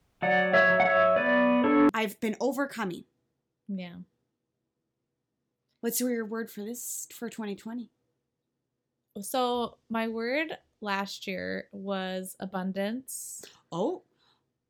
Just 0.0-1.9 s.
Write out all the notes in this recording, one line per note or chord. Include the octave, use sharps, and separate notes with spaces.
F#3 D5 F#5
C#5 E5
F#3
F#5
C#5 E5
B3 B4 D5
D4 A4 C#5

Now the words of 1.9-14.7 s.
I've been overcoming. Yeah. What's your word for this for 2020? So, my word last year was abundance. Oh,